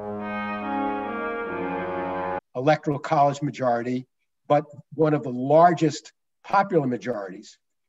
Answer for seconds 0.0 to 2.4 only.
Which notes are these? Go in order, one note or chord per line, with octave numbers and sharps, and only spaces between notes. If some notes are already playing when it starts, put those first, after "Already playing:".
Already playing: G#2
D#4
C#4
A#3
F#2 F3
F3